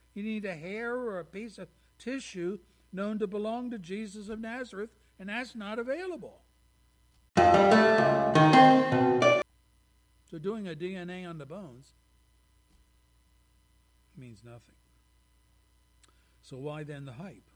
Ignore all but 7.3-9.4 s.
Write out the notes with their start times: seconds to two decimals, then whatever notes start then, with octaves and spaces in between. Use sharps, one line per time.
7.37 F2
7.54 G3
7.71 A3
7.98 C#2
8.35 D#3
8.53 C4
8.92 B2
9.22 D5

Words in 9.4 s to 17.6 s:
So doing a DNA on the bones means nothing. So why then the hype?